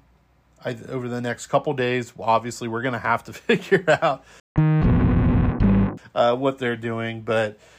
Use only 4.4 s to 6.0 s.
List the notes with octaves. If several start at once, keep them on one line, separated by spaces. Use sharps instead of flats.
D#3
D#1 A1 F2 B2
G#1 G3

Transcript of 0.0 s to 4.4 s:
I, over the next couple days. Obviously, we're going to have to figure out